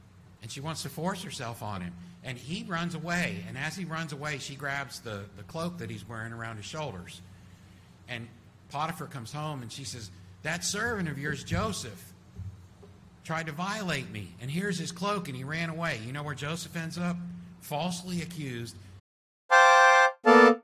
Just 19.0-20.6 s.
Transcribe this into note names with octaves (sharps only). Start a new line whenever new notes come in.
C5 F5 G5 A5 C6 D6
A#3 B3 A4 D5 F5 A5